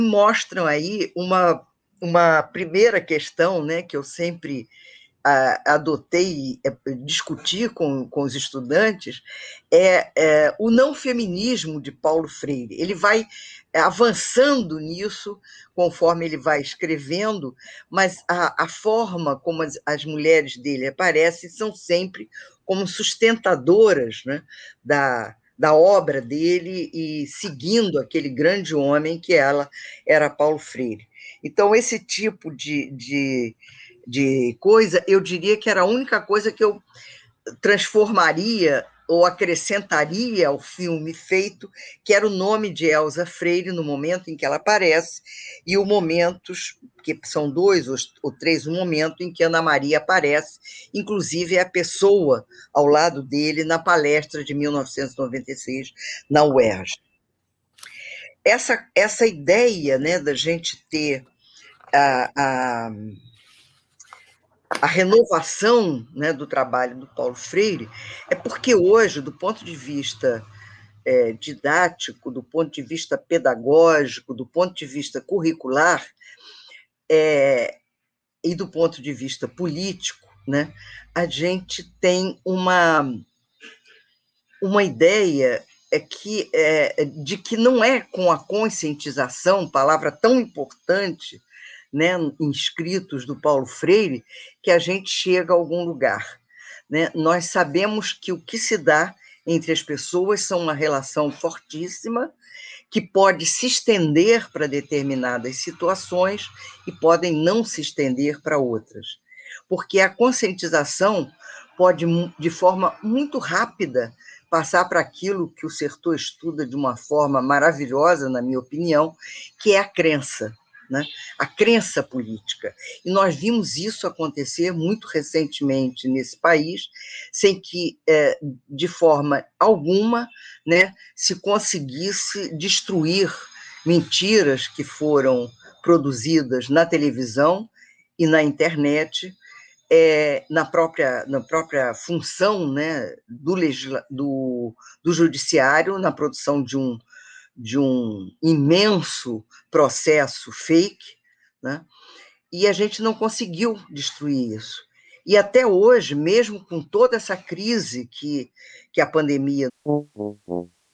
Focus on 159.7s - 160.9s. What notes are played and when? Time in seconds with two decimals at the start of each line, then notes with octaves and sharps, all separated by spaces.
159.87 D3
160.18 G#2
160.49 F2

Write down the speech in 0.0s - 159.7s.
mostram aí uma uma primeira questão né, que eu sempre adotei e discuti com, com os estudantes é, é, o não feminismo de Paulo Freire. Ele vai avançando nisso conforme ele vai escrevendo, mas a, a forma como as, as, mulheres dele aparecem são sempre como sustentadoras né, da, da obra dele e seguindo aquele grande homem que ela era Paulo Freire. Então, esse tipo de, de, de coisa, eu diria que era a única coisa que eu transformaria ou acrescentaria ao filme feito, que era o nome de Elsa Freire no momento em que ela aparece, e o momentos, que são dois ou três, o momento em que Ana Maria aparece, inclusive é a pessoa ao lado dele na palestra de 1996 na UERJ. Essa, essa ideia né, da gente ter a, a, a renovação né, do trabalho do Paulo Freire é porque hoje, do ponto de vista é, didático, do ponto de vista pedagógico, do ponto de vista curricular é, e do ponto de vista político, né, a gente tem uma, uma ideia é que, é, de que não é com a conscientização, palavra tão importante, né, inscritos do Paulo Freire, que a gente chega a algum lugar. Né? Nós sabemos que o que se dá entre as pessoas são uma relação fortíssima, que pode se estender para determinadas situações e podem não se estender para outras. Porque a conscientização pode, de forma muito rápida, passar para aquilo que o Sertor estuda de uma forma maravilhosa, na minha opinião, que é a crença né? a crença política. E nós vimos isso acontecer muito recentemente nesse país, sem que, é, de forma alguma, né, se conseguisse destruir mentiras que foram produzidas na televisão e na internet, é, na, própria, na própria função né, do, legisla, do, do judiciário, na produção de um, de um imenso processo fake, né? e a gente não conseguiu destruir isso. E até hoje, mesmo com toda essa crise que, que a pandemia